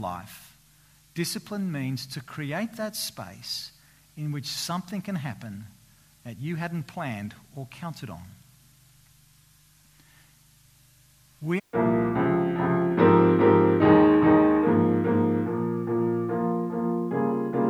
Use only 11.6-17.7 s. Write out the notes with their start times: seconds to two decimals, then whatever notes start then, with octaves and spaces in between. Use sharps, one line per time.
11.73 C2 A#2 F3 A#3
12.15 C#2 C3 F3
12.56 C#2 C3 F3
12.97 G#2 F3 C4 G4 A#4
13.39 G#2 F3 C4 G4 A#4
13.80 D#2 D#3 G#3 D#4
14.22 D#2 D#3 G#3 D#4
14.63 G#2 F3 A#3
15.04 G#2 F3 A#3
15.46 A#2 F3 A#3
15.87 A#2 F3 A#3
16.29 F3 A#3 F4
16.70 F3 A#3 F4
17.11 C#3 G3 A#3 F4 G#4
17.53 C#3 G3 A#3 F4 G#4